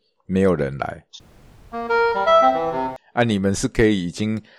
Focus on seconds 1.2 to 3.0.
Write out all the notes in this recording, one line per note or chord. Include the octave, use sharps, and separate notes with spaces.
A#3
A#4
G3
E5
C4
E3
C3